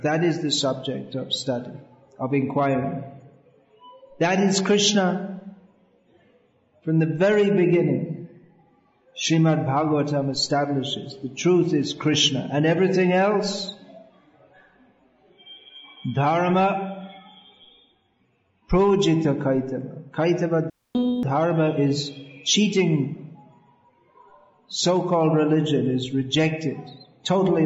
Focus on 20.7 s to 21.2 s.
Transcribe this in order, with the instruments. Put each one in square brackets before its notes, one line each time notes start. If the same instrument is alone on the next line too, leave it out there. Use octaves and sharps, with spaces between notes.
[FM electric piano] B3